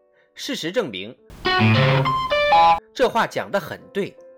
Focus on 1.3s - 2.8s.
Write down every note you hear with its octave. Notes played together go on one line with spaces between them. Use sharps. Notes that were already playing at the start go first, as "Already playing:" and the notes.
F#4
A2
C#3 C4
C6
D5
E5 G#5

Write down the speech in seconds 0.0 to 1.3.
事实证明